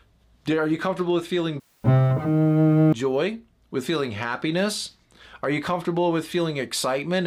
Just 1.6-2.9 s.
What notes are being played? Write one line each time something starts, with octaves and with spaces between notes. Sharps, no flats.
C3
D#3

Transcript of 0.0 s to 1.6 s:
Are you comfortable with feeling